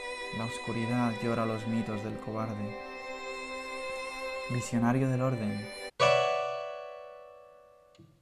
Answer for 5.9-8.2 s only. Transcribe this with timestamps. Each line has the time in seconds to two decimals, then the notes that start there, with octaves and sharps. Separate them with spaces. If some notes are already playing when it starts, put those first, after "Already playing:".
6.00 B4 C#5 D5 E5 F#5